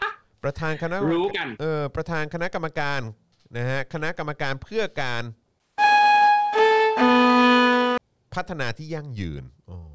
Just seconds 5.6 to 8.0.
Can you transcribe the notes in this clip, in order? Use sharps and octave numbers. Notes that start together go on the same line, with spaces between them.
G#5
A4
B3